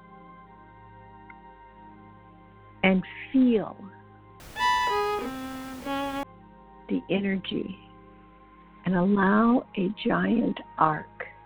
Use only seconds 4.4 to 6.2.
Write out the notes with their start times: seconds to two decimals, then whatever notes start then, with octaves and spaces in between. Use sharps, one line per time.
4.57 A5 B5
4.90 G#4
5.22 C4
5.83 C#4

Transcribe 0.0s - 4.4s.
And feel